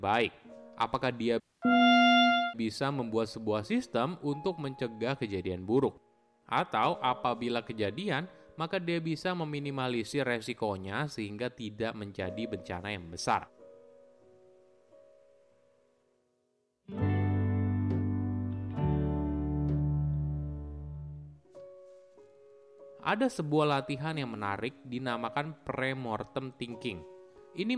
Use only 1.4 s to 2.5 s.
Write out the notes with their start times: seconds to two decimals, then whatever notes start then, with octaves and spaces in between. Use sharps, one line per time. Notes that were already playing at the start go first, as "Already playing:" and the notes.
1.65 B3 F5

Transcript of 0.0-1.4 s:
baik? Apakah dia